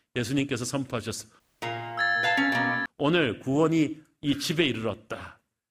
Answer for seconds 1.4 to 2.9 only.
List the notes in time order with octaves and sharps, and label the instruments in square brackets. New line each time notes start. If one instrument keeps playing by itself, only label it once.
[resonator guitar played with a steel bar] A#2 A#3
[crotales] E6 G#6 A6
[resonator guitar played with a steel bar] B4 F5 A5
C#4
B2 A#3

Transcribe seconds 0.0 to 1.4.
예수님께서 선포하셨어.